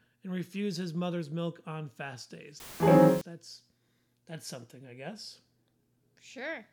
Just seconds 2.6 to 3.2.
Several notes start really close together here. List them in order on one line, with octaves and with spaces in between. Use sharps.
E3 G#4 F#3 C4 D#3